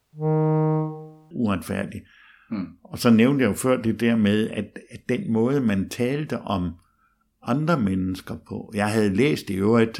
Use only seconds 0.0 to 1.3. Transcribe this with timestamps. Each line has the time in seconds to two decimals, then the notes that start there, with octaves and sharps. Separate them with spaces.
0.15 D#3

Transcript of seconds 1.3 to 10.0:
uretfærdigt. Mm. Og så nævnte jeg jo før det der med, at, at den måde, man talte om andre mennesker på. Jeg havde læst i øvrigt,